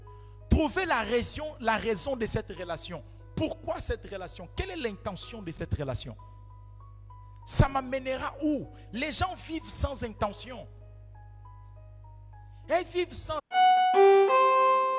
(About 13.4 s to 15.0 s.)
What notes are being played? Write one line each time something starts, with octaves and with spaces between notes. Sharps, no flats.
F#5
G4
C5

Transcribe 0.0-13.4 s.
Trouvez la raison, la raison de cette relation. Pourquoi cette relation? Quelle est l'intention de cette relation? Ça m'amènera où? Les gens vivent sans intention. Elles vivent sans